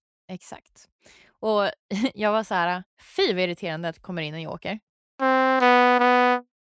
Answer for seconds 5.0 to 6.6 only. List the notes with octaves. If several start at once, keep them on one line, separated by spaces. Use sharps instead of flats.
C4
B3
B3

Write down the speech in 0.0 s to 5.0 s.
Exakt. Och jag var så här, fy vad irriterande att det kommer in en joker.